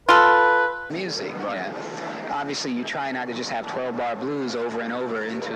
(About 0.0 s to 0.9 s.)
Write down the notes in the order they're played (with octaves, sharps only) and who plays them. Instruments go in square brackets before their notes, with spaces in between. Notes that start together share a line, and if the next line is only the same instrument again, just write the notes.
[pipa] F4 A4 [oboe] B4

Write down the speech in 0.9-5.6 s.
music. Right. You know? Obviously, you try not to just have 12 bar blues over and over into